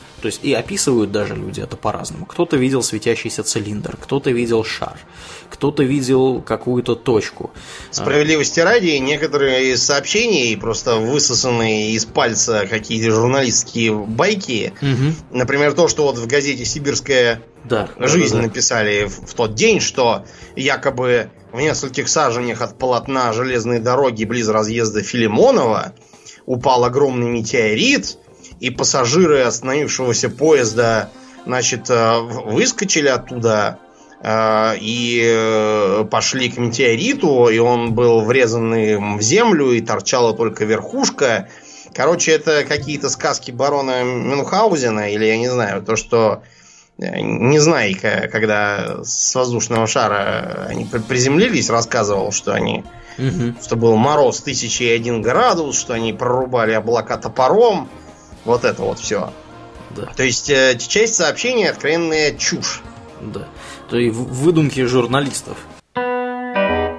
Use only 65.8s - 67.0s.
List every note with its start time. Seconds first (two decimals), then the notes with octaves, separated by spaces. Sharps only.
65.97 B3 B4
66.55 G3 D#4 G4 B4
66.69 E2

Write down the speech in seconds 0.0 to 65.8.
то есть и описывают даже люди это по-разному. Кто-то видел светящийся цилиндр, кто-то видел шар, кто-то видел какую-то точку. Справедливости ради, некоторые из сообщений, просто высосанные из пальца какие-то журналистские байки, угу. например, то, что вот в газете «Сибирская да, жизнь» да, да, написали в, в тот день, что якобы в нескольких саженях от полотна железной дороги близ разъезда Филимонова упал огромный метеорит, и пассажиры остановившегося поезда, значит, э, выскочили оттуда э, и э, пошли к метеориту, и он был врезанный в землю, и торчала только верхушка. Короче, это какие-то сказки барона Мюнхгаузена, или я не знаю, то, что не знаю, когда с воздушного шара они приземлились, рассказывал, что они угу. что был мороз тысячи и один градус, что они прорубали облака топором, вот это вот все. Да. То есть э, часть сообщения откровенная чушь. Да. То есть выдумки журналистов.